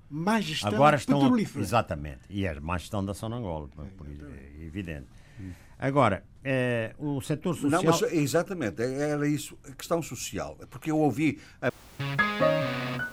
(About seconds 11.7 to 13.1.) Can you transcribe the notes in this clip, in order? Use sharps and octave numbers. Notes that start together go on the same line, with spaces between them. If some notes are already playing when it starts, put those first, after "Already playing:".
C#3
G#3 G#4 D#6 G#6 C7
D#3 C#4 C#5 D#5
C3 B3
F#6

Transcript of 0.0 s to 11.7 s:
má gestão Agora estão. Exatamente. E é má gestão da Sonangol, por, por- é evidente. Agora, eh, o setor social. Não, mas exatamente, é- era isso, a questão social. Porque eu ouvi a